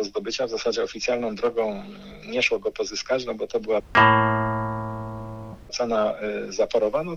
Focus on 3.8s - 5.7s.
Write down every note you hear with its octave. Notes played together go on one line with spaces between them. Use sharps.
A2 A#3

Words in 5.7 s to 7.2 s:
cena y, zaporowa. No